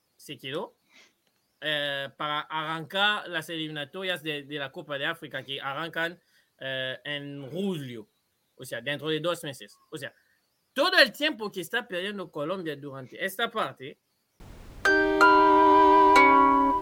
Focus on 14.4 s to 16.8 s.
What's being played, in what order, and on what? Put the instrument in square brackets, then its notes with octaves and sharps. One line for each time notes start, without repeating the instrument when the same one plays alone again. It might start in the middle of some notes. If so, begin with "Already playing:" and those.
[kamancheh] D#4 G4 [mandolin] G6
[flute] B5 [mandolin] F6
[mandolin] C#4